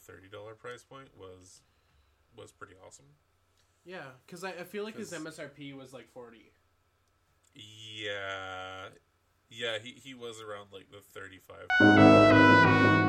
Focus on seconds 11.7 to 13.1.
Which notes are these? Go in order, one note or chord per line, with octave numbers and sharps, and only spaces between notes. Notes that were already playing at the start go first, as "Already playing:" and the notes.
Already playing: F#5
G#2 G#3
G#1 E5
G#2 G#3
G#1 B4
G#2 E3
G#1 F#4
G#2 E3